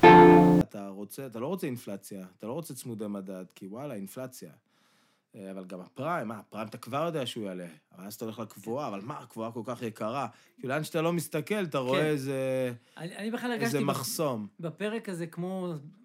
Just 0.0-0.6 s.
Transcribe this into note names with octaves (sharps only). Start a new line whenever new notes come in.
F2 D3 F3 F4 A4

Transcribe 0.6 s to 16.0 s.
אתה רוצה, אתה לא רוצה אינפלציה, אתה לא רוצה צמודי מדד, כי וואלה, אינפלציה. אה, אבל גם הפריים, מה, הפריים אתה כבר יודע שהוא יעלה, אבל אז אתה הולך לקבועה, אבל מה, הקבועה כל כך יקרה. כאילו, לאן שאתה לא מסתכל, אתה רואה כן. איזה, אני, אני בכלל איזה הרגשתי בפ- מחסום. בפרק הזה כמו,